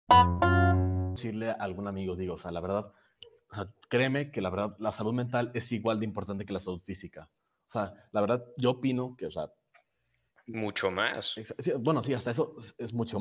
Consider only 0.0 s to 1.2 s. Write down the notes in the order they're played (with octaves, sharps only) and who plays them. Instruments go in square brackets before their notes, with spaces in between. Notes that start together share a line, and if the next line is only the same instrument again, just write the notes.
[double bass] F2 [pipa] B3
[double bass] F#2 [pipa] F4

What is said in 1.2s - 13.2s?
decirle a algún amigo digo o sea la verdad o sea, créeme que la verdad la salud mental es igual de importante que la salud física o sea la verdad yo opino que o sea mucho más. Bueno, sí, hasta eso es, mucho